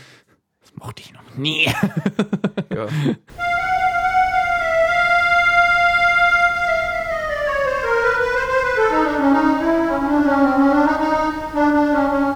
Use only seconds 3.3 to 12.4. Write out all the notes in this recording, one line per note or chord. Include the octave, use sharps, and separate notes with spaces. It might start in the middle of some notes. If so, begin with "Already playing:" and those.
F5
F#5
F5
F#5
F5
E5
F5
F5
E5
F5
E5
D#5
D5
C#5
C5
A#4
B4
B4
C5
C5
B4
A4
D#4
D4
C#4
D#4
E4
C#4
C#4
D4
C#4
C4
C#4
D4
D#4
D#4
D4
D4
C#4
C#4